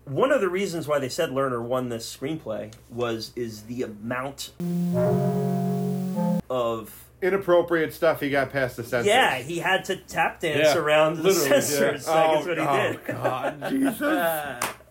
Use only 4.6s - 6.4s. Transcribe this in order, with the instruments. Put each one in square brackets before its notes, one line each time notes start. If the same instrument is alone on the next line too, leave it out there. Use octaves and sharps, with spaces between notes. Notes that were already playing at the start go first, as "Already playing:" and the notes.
Already playing: [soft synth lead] F3
[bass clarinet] B2
[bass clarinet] C#3 [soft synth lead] F#3
[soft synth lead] F#3
F#3
[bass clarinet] F3 [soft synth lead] G#3